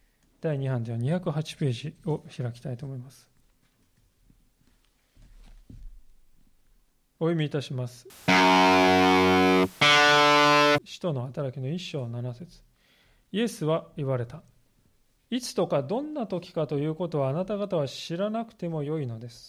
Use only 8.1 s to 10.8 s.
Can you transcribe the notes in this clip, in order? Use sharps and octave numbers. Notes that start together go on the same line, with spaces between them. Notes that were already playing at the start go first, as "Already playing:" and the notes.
F#2
D3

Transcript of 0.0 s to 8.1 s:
第2版では208ページを開きたいと思います。お読みいたします。